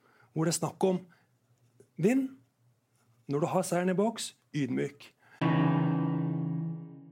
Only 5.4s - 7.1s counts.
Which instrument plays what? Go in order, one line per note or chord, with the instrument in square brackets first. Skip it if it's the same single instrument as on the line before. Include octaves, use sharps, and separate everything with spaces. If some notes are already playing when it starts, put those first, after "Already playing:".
[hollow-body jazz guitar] C#3 E3 D#4